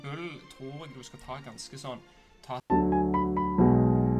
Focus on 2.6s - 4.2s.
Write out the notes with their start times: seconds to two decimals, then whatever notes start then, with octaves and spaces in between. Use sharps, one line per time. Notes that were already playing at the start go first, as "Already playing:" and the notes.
2.70 D2 D3 F#3 A5
2.92 G#5
3.14 B5
3.37 B5
3.58 B1 B2 G#3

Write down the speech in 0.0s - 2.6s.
Bull tror jeg du skal ta ganske sånn Ta